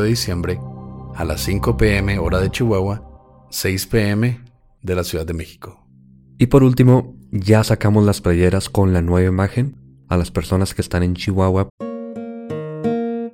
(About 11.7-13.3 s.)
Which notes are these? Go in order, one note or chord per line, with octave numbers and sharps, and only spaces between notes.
A#3 C#5
A#3
D#3
A#3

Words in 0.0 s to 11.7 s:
de diciembre a las 5 pm hora de Chihuahua, 6 pm de la Ciudad de México. Y por último, ya sacamos las playeras con la nueva imagen. A las personas que están en Chihuahua